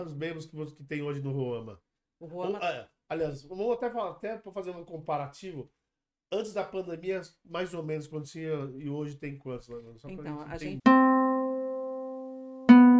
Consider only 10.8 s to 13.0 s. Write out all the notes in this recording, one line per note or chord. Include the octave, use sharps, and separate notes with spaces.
C4
B3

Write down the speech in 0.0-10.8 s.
os membros que, que tem hoje no Roama? O Roama Ou, é, aliás, vamos até falar, até para fazer um comparativo. Antes da pandemia, mais ou menos, quando tinha, e hoje tem quantos? né? Só Então, a entender.